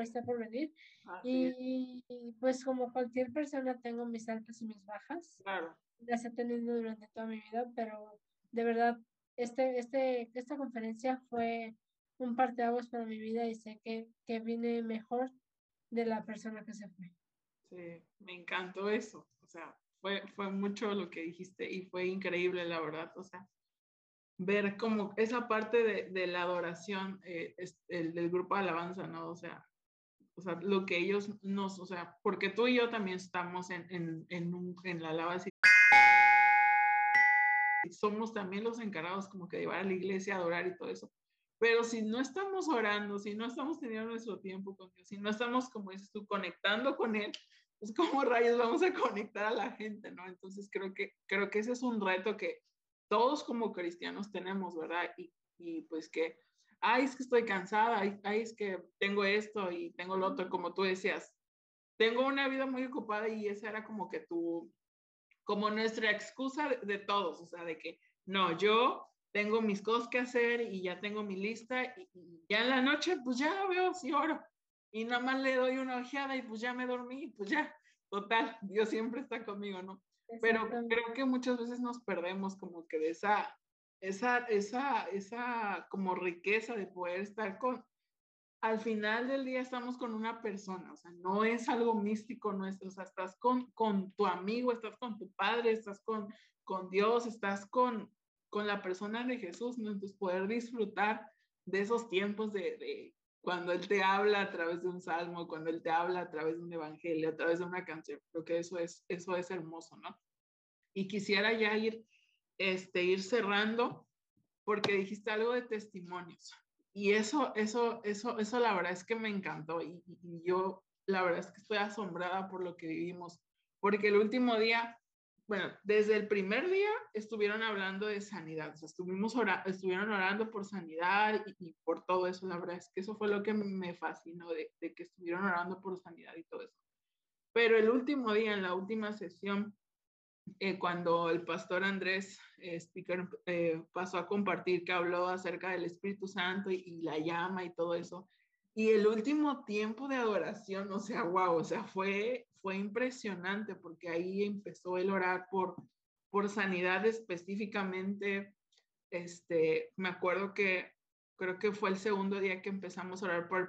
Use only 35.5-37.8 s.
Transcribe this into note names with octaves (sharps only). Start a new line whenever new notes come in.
F#6 G#6 A#6 C7 D#7
G#5 C#7
B6